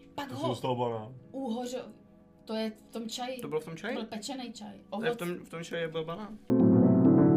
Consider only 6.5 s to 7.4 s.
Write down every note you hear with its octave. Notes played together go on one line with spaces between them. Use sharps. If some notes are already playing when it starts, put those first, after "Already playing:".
Already playing: B2 A3 C4
A2 F#3
B2
C3
D3 E4
D3